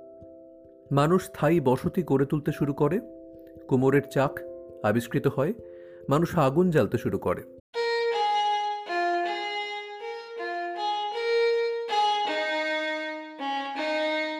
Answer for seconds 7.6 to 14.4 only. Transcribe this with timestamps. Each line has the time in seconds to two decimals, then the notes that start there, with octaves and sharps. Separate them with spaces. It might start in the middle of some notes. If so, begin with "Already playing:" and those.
7.74 A#4
8.12 G#4
8.87 F4
9.26 G#4
10.01 A#4
10.38 F4
10.76 G#4
11.13 A#4
11.89 G#4
12.26 D#4
13.39 C#4
13.77 D#4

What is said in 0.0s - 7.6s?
মানুষ স্থায়ী বসতি গড়ে তুলতে শুরু করে, কোমরের চাক আবিষ্কৃত হয়, মানুষ আগুন জ্বালতে শুরু করে